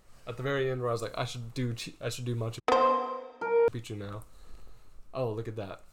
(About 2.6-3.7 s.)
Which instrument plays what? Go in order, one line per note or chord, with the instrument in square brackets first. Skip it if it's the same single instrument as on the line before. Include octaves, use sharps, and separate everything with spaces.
[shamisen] B3 C5
[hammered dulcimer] A#4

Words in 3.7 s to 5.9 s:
Picchu now. Oh, look at that!